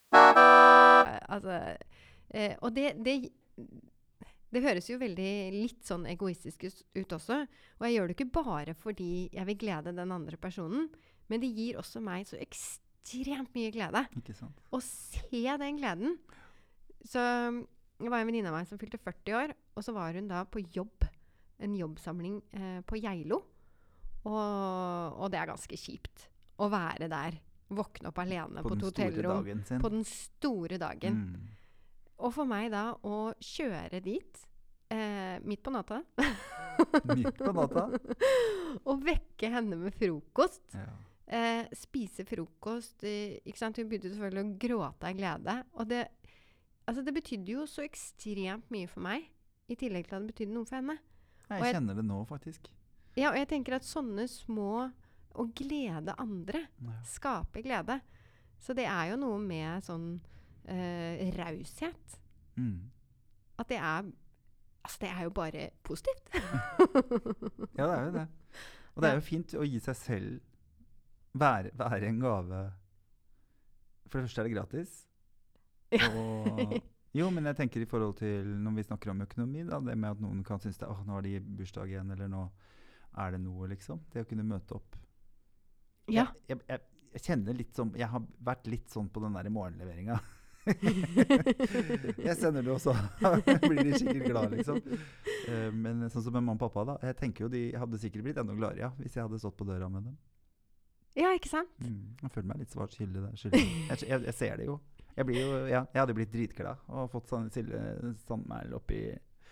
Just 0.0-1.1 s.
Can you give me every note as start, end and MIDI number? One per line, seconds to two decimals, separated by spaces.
0.13 0.31 58
0.13 0.31 62
0.13 0.31 66
0.13 0.31 76
0.13 0.31 80
0.35 1.01 59
0.35 1.01 64
0.35 1.01 74
0.35 1.01 76
0.35 1.01 79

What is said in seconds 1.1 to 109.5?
Altså uh, Og det, det det høres jo veldig litt sånn egoistisk ut også. Og jeg gjør det ikke bare fordi jeg vil glede den andre personen, men det gir også meg så ekstremt mye glede Ikke sant? å se den gleden. Så det var en venninne av meg som fylte 40 år, og så var hun da på jobb. En jobbsamling eh, på Geilo. Og, og det er ganske kjipt å være der. Våkne opp alene på, På et hotellrom på den store dagen. Mm. Og for meg da å kjøre dit eh, midt på natta Midt på natta. og vekke henne med frokost Ja. eh, Spise frokost eh, ikke sant? Hun begynte selvfølgelig å gråte av glede. Og det, altså det betydde jo så ekstremt mye for meg, i tillegg til at det betydde noe for henne. Jeg jeg- kjenner det nå, faktisk. Ja, og jeg tenker at sånne små Å glede andre Ja. Skape glede. Så det er jo noe med sånn uh, raushet. Mm. At det er Altså, det er jo bare positivt. ja, det er jo det. Og det er jo fint å gi seg selv være, være en gave. For det første er det gratis. Ja. Og, jo, men jeg tenker i forhold til når vi snakker om økonomi, da, det med at noen kan synes det, nå har de bursdag igjen, eller nå er det noe, liksom. Det å kunne møte opp. Ja. Jeg, jeg, jeg, jeg kjenner litt som Jeg har vært litt sånn på den der morgenleveringa. jeg sender det også. Blir de sikkert glad, liksom. Eh, men sånn som med mamma og pappa, da. Jeg tenker jo de hadde sikkert blitt enda gladere ja, hvis jeg hadde stått på døra med dem. ja, ikke sant? Mm, jeg føler meg litt svart skyldig der. skyldig. Jeg, jeg, jeg ser det jo. Jeg, blir jo ja, jeg hadde blitt dritglad og fått Sandmæl oppi,